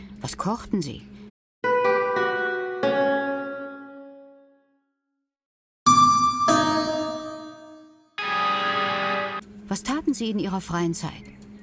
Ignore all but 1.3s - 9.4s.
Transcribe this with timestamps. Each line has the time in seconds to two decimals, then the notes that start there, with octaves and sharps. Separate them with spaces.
1.64 B4
1.84 G4
2.16 F#4
2.83 C#4
5.87 D6
6.48 D#4
8.19 G3 G#4